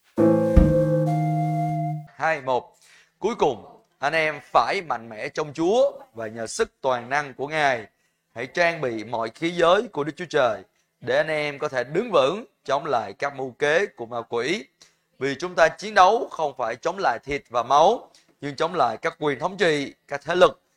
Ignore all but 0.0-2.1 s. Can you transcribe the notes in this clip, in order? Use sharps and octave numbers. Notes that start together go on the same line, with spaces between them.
A2 E3 C5
D#3
F5